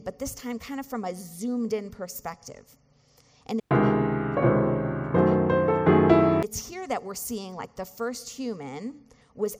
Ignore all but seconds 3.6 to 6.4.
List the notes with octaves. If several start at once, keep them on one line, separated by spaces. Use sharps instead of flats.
C#2 C3 D#3 G#3
C#5
C#2 C3 D#3 G#3 C5
F#2 D#3 F#3 A3 C5
C5
C5
A4
F#2 D#3 F#3 A3 G#4
E4